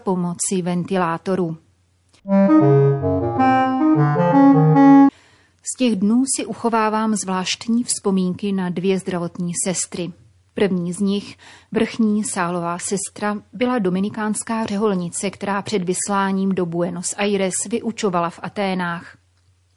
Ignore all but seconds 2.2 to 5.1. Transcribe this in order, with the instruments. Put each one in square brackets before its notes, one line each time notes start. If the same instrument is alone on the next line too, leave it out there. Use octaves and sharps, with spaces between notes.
[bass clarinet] G3
D#4
C#3
F#2
A#2
C4
D#4
D3
F3
C#4
D#3
C#4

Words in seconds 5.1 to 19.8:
Z těch dnů si uchovávám zvláštní vzpomínky na dvě zdravotní sestry. První z nich, vrchní sálová sestra, byla dominikánská řeholnice, která před vysláním do Buenos Aires vyučovala v Aténách.